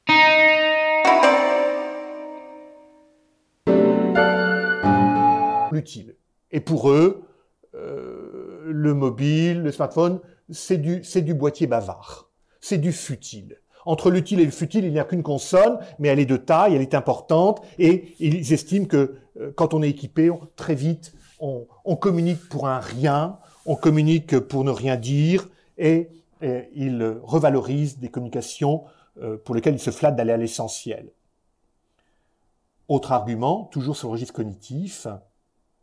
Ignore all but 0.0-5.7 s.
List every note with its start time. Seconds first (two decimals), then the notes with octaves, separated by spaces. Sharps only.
0.10 D#4
1.05 E4 F#4
1.23 C4 D5
3.67 C3 F#3 A3 B3 D4
4.15 A4 D5 F5 F#6
4.83 A#1 G2 A#2 G3 G#5
5.16 A4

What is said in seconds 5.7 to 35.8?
l'utile. Et pour eux, euh, le mobile, le smartphone, c'est du, c'est du boîtier bavard. C'est du futile. Entre l'utile et le futile, il n'y a qu'une consonne, mais elle est de taille, elle est importante, et ils estiment que euh, quand on est équipé, très vite, on, communique pour un rien, on communique pour ne rien dire, et, ils revalorisent des communications euh, pour lesquels il se flatte d'aller à l'essentiel. Autre argument, toujours sur le registre cognitif,